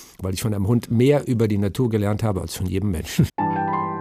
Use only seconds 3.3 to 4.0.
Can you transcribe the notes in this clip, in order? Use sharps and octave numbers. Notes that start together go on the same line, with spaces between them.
G2 E3 G3 A5
G5
B5
C6